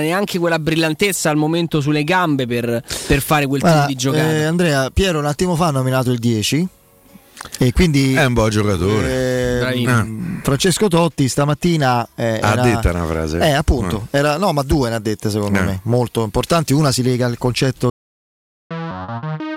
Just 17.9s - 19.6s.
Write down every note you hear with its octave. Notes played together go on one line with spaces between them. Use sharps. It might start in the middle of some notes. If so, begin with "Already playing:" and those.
E3
F#2
A#2
D#3
D#4